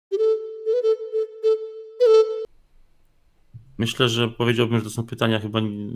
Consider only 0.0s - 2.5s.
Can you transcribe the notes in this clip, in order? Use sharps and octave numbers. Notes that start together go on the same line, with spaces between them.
G4
A4
A4
B4
A4
A4
A4
B4
A4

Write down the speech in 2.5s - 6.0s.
Myślę, że powiedziałbym, że to są pytania chyba